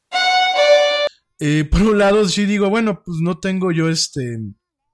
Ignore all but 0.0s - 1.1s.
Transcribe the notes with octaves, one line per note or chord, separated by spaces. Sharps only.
F#5
D5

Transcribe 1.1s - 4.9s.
Eh, por un lado, sí digo, bueno, pues no tengo yo este,